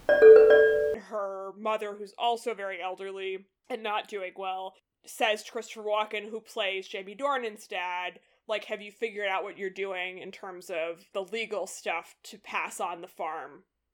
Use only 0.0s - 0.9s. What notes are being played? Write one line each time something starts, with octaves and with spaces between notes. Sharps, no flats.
D5
A4
B4
D5